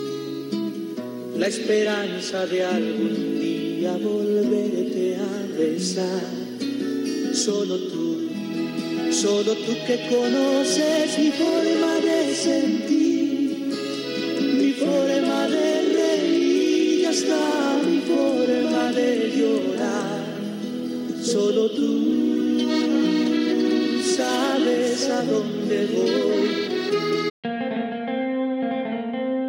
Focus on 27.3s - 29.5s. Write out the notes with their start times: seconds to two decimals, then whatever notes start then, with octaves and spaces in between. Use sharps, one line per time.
27.45 A#3
27.61 C4
27.71 A3
27.76 A#3
27.92 A#3
28.08 C4
28.62 A#3
28.71 C4
28.85 A3
28.92 A#3
29.13 C4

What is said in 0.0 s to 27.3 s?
la esperanza de algún día volverte a besar. Solo tú Solo tú que conoces mi forma de sentir, mi forma de llorar. Solo tú sabes a dónde voy.